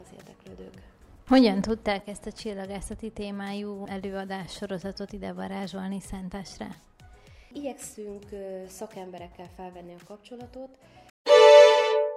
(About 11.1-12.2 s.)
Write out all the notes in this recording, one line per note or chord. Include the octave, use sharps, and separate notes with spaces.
A4 B4 D5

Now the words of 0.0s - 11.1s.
az érdeklődők. Hogyan tudták ezt a csillagászati témájú előadás sorozatot ide varázsolni Szentesre? Igyekszünk szakemberekkel felvenni a kapcsolatot,